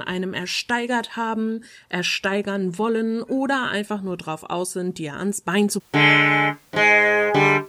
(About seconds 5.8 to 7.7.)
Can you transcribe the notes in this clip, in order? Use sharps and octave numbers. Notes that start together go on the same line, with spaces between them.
D3 G#3
G#2 G#3
D3 G3